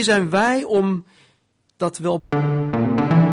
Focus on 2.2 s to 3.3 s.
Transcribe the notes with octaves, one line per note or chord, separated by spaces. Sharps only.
D3
A#2
C3
D3
E3